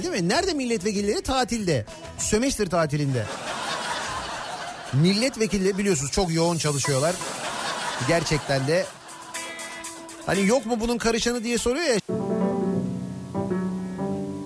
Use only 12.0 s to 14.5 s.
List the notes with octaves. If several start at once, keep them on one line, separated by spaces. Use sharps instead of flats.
C2 C3 E3 F#3 A3
G3
F#3 A3
G3 B3
G3
F#3
F#1 E2 B2
C2 C3 E3 G3
F#3
G1 F#2 D3 G3